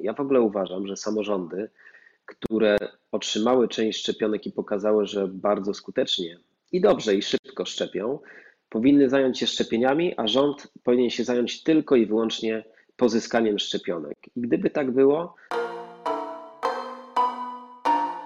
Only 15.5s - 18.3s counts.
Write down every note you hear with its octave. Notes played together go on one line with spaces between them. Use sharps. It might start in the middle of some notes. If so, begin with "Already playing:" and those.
F3 A#3
D3 A#3 E4
B3 C5
B3 B5
F3 D4 A#5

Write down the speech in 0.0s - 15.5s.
Ja w ogóle uważam, że samorządy, które otrzymały część szczepionek i pokazały, że bardzo skutecznie i dobrze i szybko szczepią, powinny zająć się szczepieniami, a rząd powinien się zająć tylko i wyłącznie pozyskaniem szczepionek. I gdyby tak było,